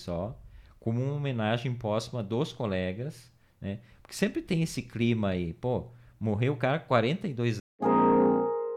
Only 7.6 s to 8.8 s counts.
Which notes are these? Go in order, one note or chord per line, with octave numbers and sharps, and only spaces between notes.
A#1 G#3 C4 G#4 A#4 C5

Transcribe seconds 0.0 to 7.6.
só, como uma homenagem póstuma dos colegas, né? Porque sempre tem esse clima aí, pô, morreu o cara com 42